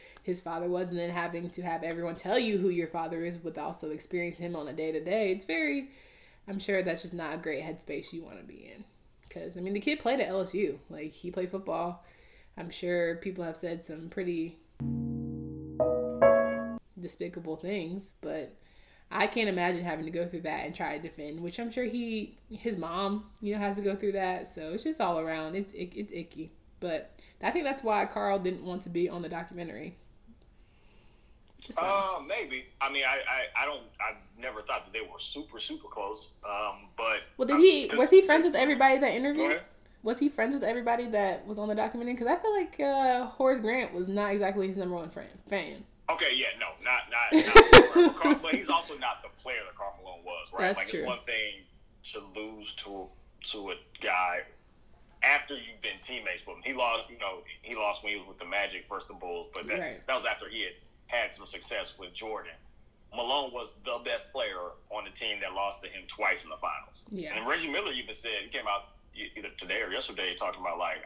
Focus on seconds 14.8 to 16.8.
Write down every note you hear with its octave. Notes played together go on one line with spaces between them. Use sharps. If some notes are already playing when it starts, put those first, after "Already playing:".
Already playing: D#2 C#3
B4 D#5
C#5 E5